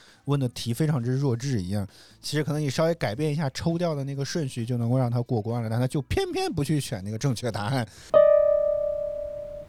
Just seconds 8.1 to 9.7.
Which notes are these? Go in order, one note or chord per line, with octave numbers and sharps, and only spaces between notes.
D5 D#5